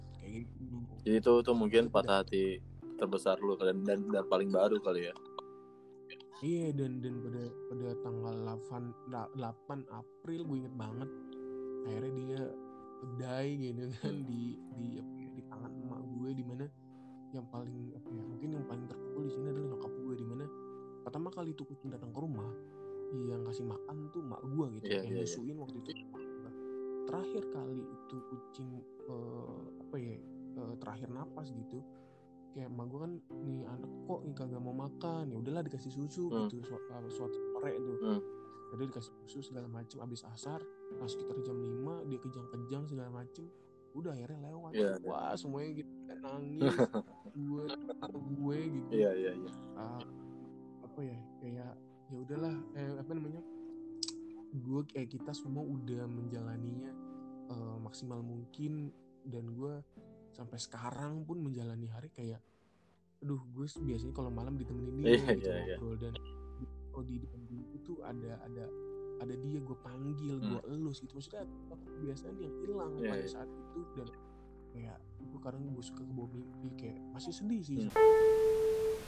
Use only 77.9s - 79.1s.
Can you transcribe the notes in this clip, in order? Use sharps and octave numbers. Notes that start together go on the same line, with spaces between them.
A4